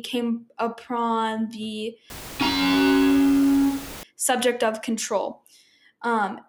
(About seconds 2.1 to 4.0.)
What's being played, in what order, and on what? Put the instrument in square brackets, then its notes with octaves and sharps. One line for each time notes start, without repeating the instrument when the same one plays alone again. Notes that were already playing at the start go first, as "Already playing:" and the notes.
[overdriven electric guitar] C#4 A#5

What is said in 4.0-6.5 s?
subject of control. Um,